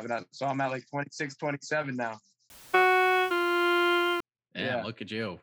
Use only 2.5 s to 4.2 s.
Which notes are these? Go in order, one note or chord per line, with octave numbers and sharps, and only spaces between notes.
F#4
F4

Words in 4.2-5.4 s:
Yeah, yeah, look at you.